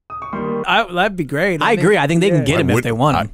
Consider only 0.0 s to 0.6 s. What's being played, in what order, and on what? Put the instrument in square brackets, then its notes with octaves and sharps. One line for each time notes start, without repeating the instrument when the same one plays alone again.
[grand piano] D#6
C#6
D#3 G3 A#3 C6